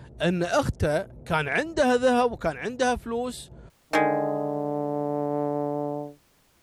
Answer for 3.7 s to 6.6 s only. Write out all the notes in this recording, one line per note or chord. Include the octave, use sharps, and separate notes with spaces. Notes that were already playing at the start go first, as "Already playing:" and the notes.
D3 D#3 G#3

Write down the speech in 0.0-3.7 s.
إن أخته كان عندها ذهب وكان عندها فلوس